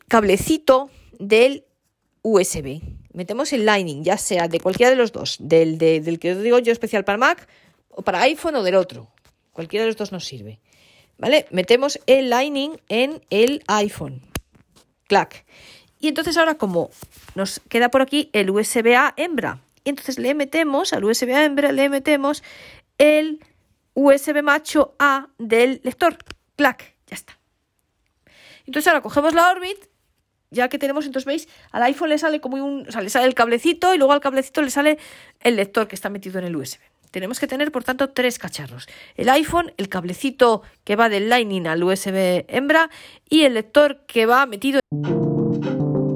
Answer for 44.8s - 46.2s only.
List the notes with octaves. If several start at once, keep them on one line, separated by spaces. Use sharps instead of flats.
D3
F3 A3 E4 A#4
D3
F3 A3 E4 A#4
D3
G3 C4
D3
G3 C4